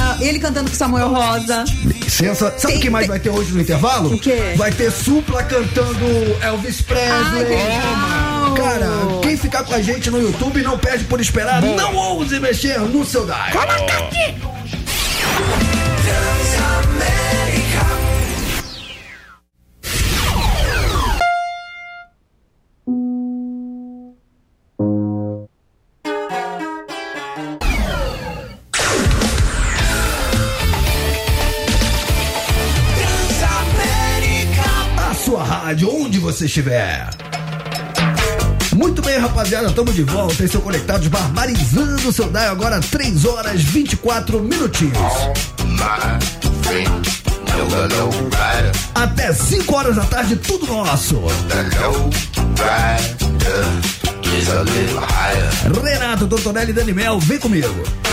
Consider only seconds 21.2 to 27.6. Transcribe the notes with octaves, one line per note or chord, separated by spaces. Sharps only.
F5
B3
G#2
D4 G#4
F3 A#3
D#4
C#4 E4 G4
C#3 C#4
D3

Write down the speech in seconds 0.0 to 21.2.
ele cantando com Samuel Rosa. Licença. Sabe o que mais vai ter hoje no intervalo? O quê? Vai ter Supla cantando Elvis Presley. Ai, que legal. Cara, quem ficar com a gente no YouTube não perde por esperar. Não ouse mexer no seu dial. A